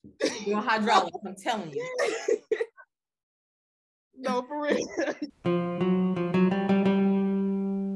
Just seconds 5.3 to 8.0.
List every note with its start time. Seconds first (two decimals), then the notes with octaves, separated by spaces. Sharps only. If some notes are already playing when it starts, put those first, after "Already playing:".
5.46 F3
5.81 F#3
6.16 F3
6.34 F#3
6.51 G3
6.69 G3
6.85 G3